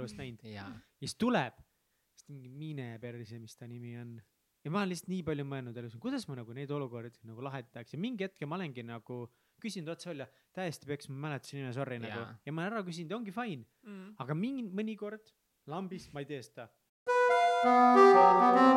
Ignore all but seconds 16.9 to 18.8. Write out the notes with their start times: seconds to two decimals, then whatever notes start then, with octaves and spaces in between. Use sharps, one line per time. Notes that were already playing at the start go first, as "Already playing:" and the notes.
17.08 B4
17.29 F5
17.64 B3
17.95 G4
18.14 F#3
18.40 B3
18.55 C4